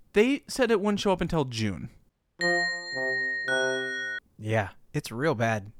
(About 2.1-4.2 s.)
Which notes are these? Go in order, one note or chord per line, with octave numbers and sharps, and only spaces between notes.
F3 A#6
C3
C3 F#6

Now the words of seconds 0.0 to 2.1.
They said it wouldn't show up until June.